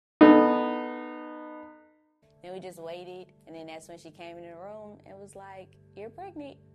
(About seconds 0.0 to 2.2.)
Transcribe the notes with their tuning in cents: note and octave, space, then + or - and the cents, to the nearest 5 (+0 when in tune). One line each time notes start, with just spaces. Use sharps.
B3 +0 D#4 -25 A4 +0